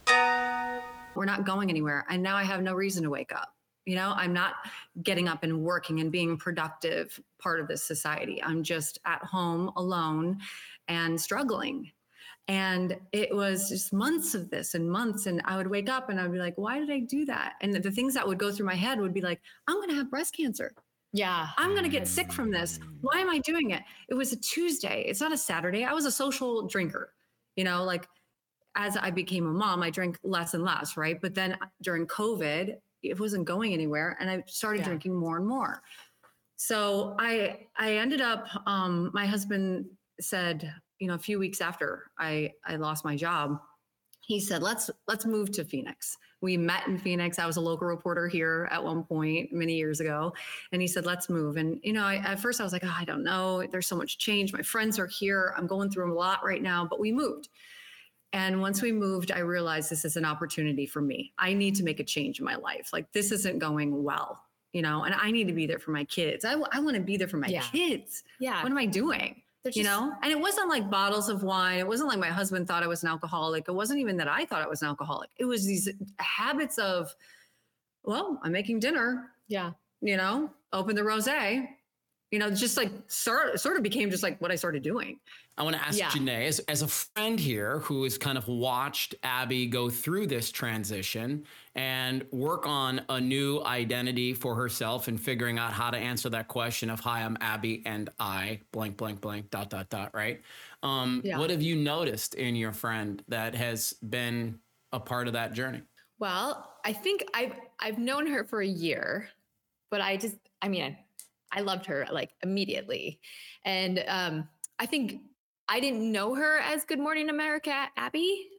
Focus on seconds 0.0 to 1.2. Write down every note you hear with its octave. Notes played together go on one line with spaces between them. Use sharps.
B3 A#5 D#6